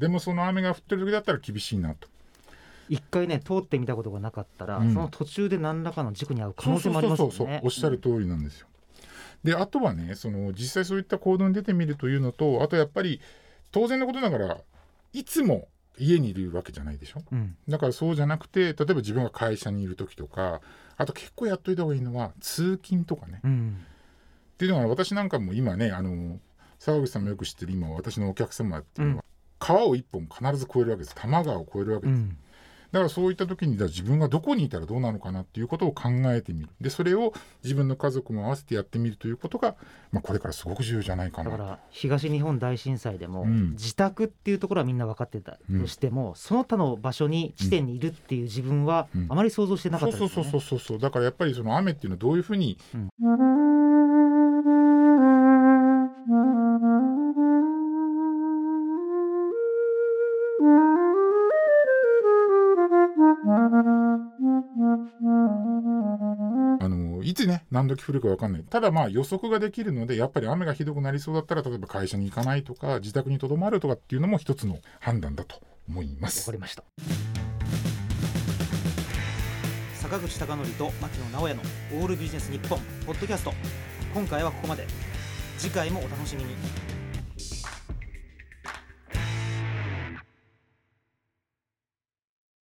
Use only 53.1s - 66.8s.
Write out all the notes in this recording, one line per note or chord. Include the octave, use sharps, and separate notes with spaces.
A#3
C4
D4
D4
C4
A#3
C4
A#3
A#3
C4
D4
D4
D#4
F4
A#4
D4
D#4
F4
G4
G#4
D#5
D5
C5
A#4
G#4
G4
F4
F4
D#4
G#3
A#3
A#3
A#3
C4
A#3
A#3
G#3
A#3
A#3
G#3
G#3
G#3
A#3
C4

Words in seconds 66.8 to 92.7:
あのいつね何時降るか分かんない。ただまあ予測ができるのでやっぱり雨がひどくなりそうだったら例えば会社に行かないとか自宅にとどまるとかっていうのも一つの判断だと思いまわす。かりました。坂口孝則と牧野直哉のオールビジネス日本ポッドキャスト。今回はここまで。次回もお楽しみに